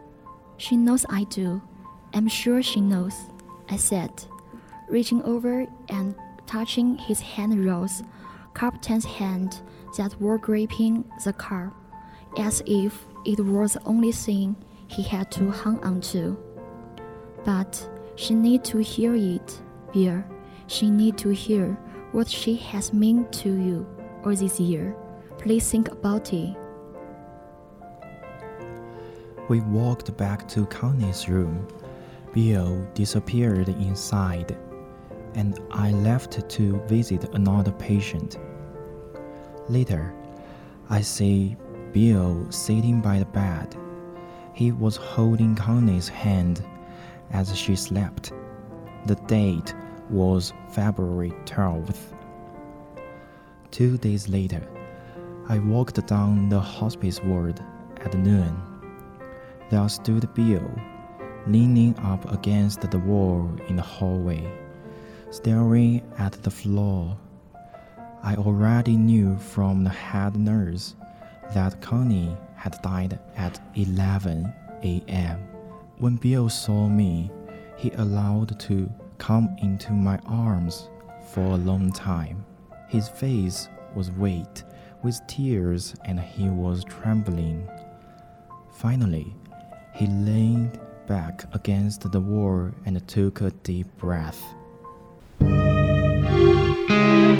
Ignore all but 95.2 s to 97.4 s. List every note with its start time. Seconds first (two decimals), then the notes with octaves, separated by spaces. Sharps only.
95.40 C#2 G2 D3 D#5
96.19 F4 G4 C#6
96.90 C#3 G#3 E4 G4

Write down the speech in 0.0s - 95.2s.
She knows I do. I'm sure she knows, I said, reaching over and touching his hand rose, Captain's hand that were gripping the car, as if it was the only thing he had to hang on to. But she need to hear it, dear. She need to hear what she has meant to you or this year. Please think about it. We walked back to Connie's room. Bill disappeared inside, and I left to visit another patient. Later, I see Bill sitting by the bed. He was holding Connie's hand as she slept. The date was February 12th. Two days later, I walked down the hospice ward at noon. There stood Bill, leaning up against the wall in the hallway, staring at the floor. I already knew from the head nurse that Connie had died at 11 a.m. When Bill saw me, he allowed to come into my arms for a long time. His face was wet with tears and he was trembling. Finally, he leaned back against the wall and took a deep breath.